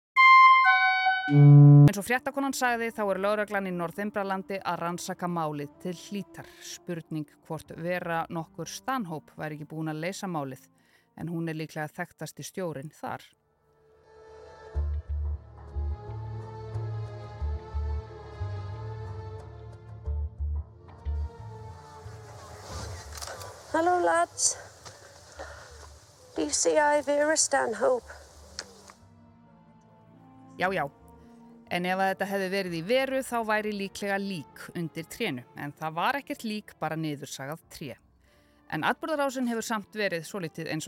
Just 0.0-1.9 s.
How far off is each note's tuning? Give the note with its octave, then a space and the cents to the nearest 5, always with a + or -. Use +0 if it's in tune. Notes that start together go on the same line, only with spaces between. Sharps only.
C6 +5
F#5 +30
D3 -30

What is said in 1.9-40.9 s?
eins og fréttakonan sagði þá er lauraglan í Norðimbralandi að rannsaka málið til hlítar. Spurning hvort vera nokkur stanhóp væri ekki búin að leysa málið en hún er líklega þekktasti stjórin þar. Hello lads. DCI Vera Stanhope. Já, já. En ef þetta hefði verið í veru þá væri líklega lík undir trénu. En það var ekkert lík, bara niðursagað tré. En atbúrðarásin hefur samt verið svo litið eins